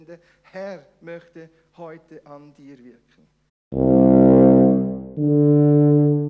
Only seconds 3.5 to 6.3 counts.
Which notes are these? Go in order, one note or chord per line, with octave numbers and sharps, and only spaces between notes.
C2
D3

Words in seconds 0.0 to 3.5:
der Herr möchte heute an dir wirken.